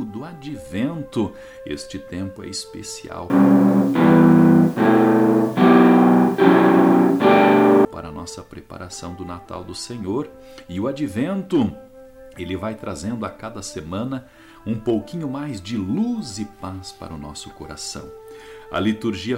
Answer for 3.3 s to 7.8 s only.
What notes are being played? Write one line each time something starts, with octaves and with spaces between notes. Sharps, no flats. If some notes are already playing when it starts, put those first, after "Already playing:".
Already playing: B2 G3 C#4
G2 E3 B3
B2 A3 E4
B2 F#3 B3 E4 G4
B2 F#3 C#4 E4 G4
B2 A3 D4 G4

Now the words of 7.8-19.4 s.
para a nossa preparação do Natal do Senhor e o advento ele vai trazendo a cada semana um pouquinho mais de luz e paz para o nosso coração. A liturgia